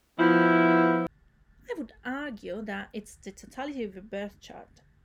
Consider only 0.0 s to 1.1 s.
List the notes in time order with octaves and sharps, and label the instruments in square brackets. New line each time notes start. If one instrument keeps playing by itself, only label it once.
[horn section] F3 B3 E4